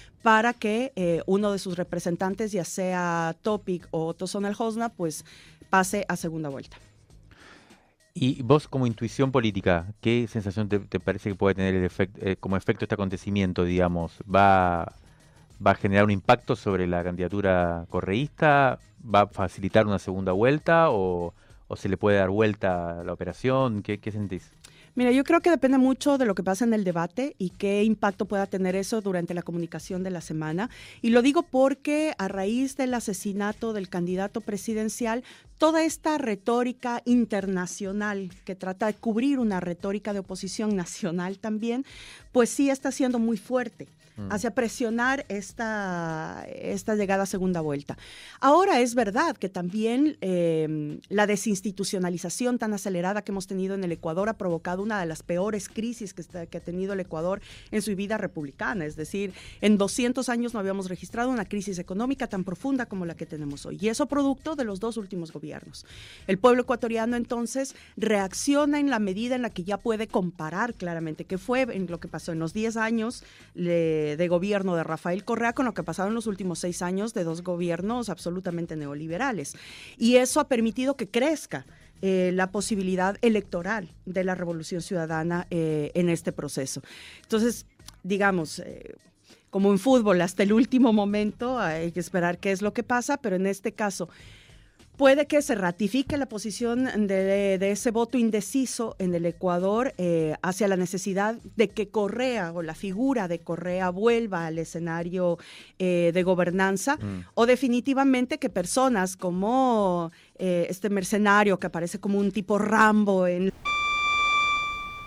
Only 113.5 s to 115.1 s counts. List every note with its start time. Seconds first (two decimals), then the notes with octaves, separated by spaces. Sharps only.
113.65 D6